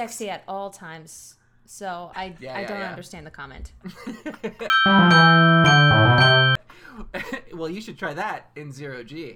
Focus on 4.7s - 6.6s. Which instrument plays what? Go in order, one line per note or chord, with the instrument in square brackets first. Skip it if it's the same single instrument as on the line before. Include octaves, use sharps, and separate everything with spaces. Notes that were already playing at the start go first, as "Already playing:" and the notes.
Already playing: [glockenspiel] E6 G6 D7 G7
[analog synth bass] G3
F3
[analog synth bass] E3 [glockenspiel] E6 G6 D7 G7
[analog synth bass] D3 [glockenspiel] G6 D7 G7
[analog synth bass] A2
B2
[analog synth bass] C3 [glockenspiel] G6 D7 G7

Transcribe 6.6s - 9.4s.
well, you should try that in zero G.